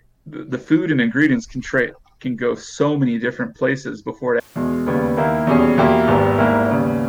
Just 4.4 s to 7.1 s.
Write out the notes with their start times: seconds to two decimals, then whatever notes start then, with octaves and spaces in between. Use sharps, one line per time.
4.56 E2 B2 G#3
4.86 D#2 C#3 G3 B3
5.17 D#2 D#3 A#3 E4
5.47 E2 B2 G3 C#4 G#4
5.78 E2 B2 A#3 E4 G4
6.08 G#1 G#2 G3 B3 G4
6.38 G#2 G3 A#3 E4 A#4
6.68 D#2 C#3 G3 B3